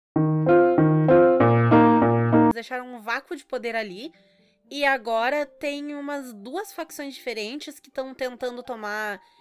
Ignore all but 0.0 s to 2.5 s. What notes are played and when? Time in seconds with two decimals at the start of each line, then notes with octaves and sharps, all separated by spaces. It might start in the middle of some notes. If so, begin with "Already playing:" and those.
0.16 D#3
0.46 C4 F4
0.78 D#3
1.08 C4 F4
1.40 A#2
1.71 A#3 D#4
2.02 A#2
2.32 A#3 D#4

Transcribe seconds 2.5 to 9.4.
deixaram um vácuo de poder ali. E agora tem umas duas facções diferentes que estão tentando tomar